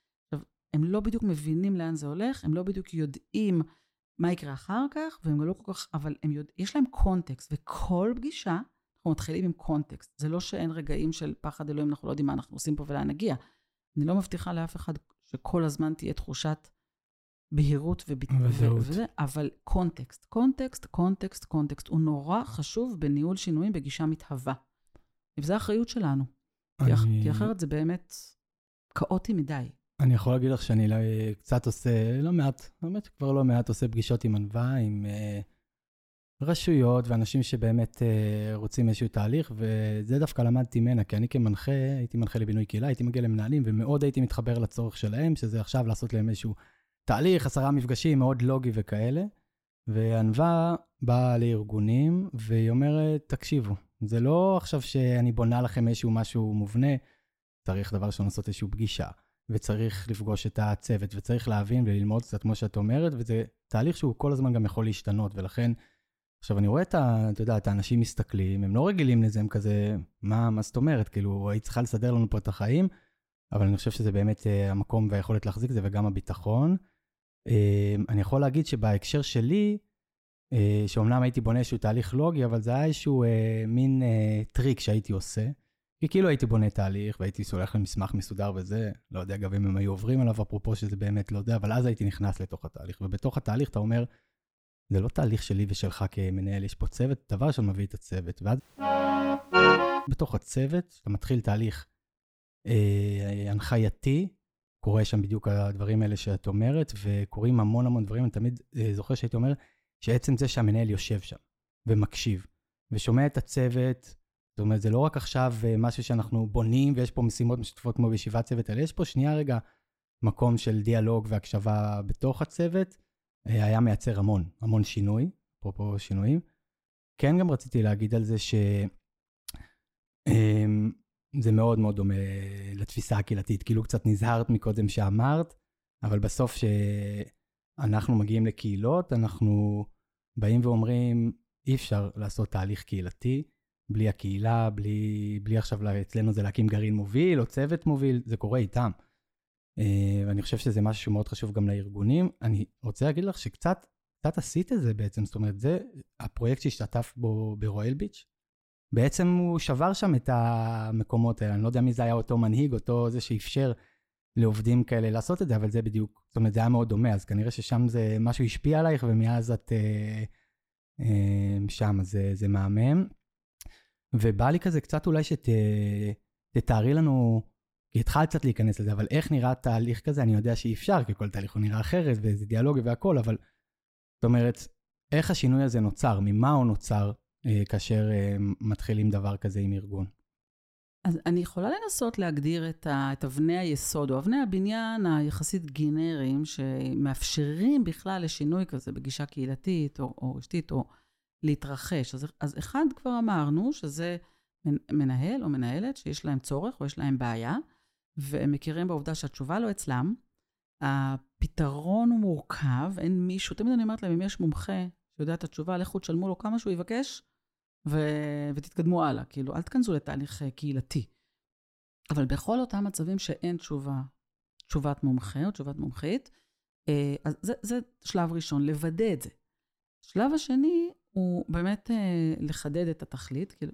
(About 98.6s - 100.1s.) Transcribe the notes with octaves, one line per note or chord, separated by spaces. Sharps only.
F#2 G#3 C#4
D2 F#3 F#4 A#4 F6
C#4 F4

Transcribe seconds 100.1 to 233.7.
בתוך הצוות אתה מתחיל תהליך אה, הנחייתי, קורה שם בדיוק הדברים האלה שאת אומרת, וקורים המון המון דברים, אני תמיד אה, זוכר שהייתי אומר, שעצם זה שהמנהל יושב שם ומקשיב, ושומע את הצוות, זאת אומרת, זה לא רק עכשיו אה, משהו שאנחנו בונים ויש פה משימות משותפות כמו בישיבת צוות, אלא יש פה שנייה רגע מקום של דיאלוג והקשבה בתוך הצוות, אה, היה מייצר המון, המון שינוי, אפרופו שינויים. כן גם רציתי להגיד על זה ש... אמ, זה מאוד מאוד דומה לתפיסה הקהילתית, כאילו קצת נזהרת מקודם שאמרת, אבל בסוף שאנחנו מגיעים לקהילות, אנחנו באים ואומרים, אי אפשר לעשות תהליך קהילתי בלי הקהילה, בלי, בלי עכשיו, אצלנו זה להקים גרעין מוביל או צוות מוביל, זה קורה איתם. אה, ואני חושב שזה משהו שמאוד חשוב גם לארגונים. אני רוצה להגיד לך שקצת קצת עשית את זה בעצם, זאת אומרת, זה הפרויקט שהשתתף בו ברואל ביץ', בעצם הוא שבר שם את המקומות האלה. אני לא יודע מי זה היה אותו מנהיג, אותו זה שאפשר לעובדים כאלה לעשות את זה, אבל זה בדיוק, זאת אומרת, זה היה מאוד דומה, אז כנראה ששם זה משהו השפיע עלייך, ומאז את אה, שם, אז זה, זה מהמם. ובא לי כזה קצת אולי שתתארי לנו, כי התחלת קצת להיכנס לזה, אבל איך נראה תהליך כזה? אני יודע שאי אפשר, כי כל תהליך הוא נראה אחרת, וזה דיאלוגי והכל, אבל זאת אומרת, איך השינוי הזה נוצר? ממה הוא נוצר? אה, כאשר אה, מתחילים דבר כזה עם ארגון? אז אני יכולה לנסות להגדיר את, ה, את אבני היסוד, או אבני הבניין היחסית גנריים, שמאפשרים בכלל לשינוי כזה בגישה קהילתית או, או רשתית, או להתרחש. אז, אז אחד כבר אמרנו, שזה מנהל או מנהלת שיש להם צורך או יש להם בעיה, והם מכירים בעובדה שהתשובה לא אצלם. הפתרון הוא מורכב, אין מישהו, תמיד אני אומרת להם, אם יש מומחה שיודע את התשובה, לכו תשלמו לו כמה שהוא יבקש, ו- ותתקדמו הלאה. כאילו, אל תכנסו לתהליך אה, קהילתי. אבל בכל אותם מצבים שאין תשובה, תשובת מומחה או תשובת מומחית, אה, אז זה, זה שלב ראשון, לוודא את זה. שלב השני הוא באמת אה, לחדד את התכלית. כאילו.